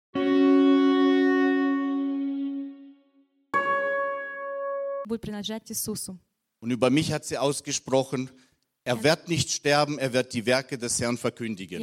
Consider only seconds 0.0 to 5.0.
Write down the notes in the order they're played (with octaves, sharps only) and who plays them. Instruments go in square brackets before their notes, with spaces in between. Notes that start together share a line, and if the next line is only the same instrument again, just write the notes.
[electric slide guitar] C#4 [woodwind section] F#4
[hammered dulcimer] C#5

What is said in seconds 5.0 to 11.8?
будут принадлежать Иисусу. Und über mich hat sie ausgesprochen, er wird nicht sterben, er wird die Werke des Herrn И verkündigen.